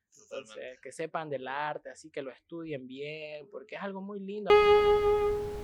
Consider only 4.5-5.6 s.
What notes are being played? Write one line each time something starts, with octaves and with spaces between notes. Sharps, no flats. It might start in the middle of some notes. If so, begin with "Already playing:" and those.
Already playing: G#4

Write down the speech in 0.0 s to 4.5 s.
entonces, que sepan del arte, así que lo estudien bien, porque es algo muy lindo,